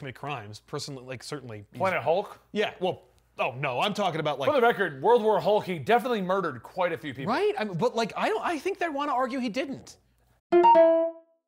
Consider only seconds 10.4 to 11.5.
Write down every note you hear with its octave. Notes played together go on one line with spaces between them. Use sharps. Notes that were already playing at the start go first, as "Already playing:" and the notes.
F4
A#5
E4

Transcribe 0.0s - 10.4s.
commit crimes personally. Like certainly. Planet Hulk. Yeah. Well. Oh no, I'm talking about like. For the record, World War Hulk, he definitely murdered quite a few people. Right. I mean, but like I don't. I think they want to argue he didn't.